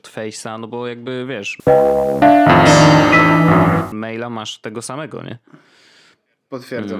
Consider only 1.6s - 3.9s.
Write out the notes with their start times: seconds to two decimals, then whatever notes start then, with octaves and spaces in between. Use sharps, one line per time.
1.67 C#2 B4 D#5 G5
2.22 D4 E5 F5
2.46 A1 F2 D#3
2.65 D4 D#4
3.12 E3 E6 B6 D#7
3.48 G#1 F#2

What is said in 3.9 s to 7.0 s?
maila masz tego samego, nie? Potwierdzam.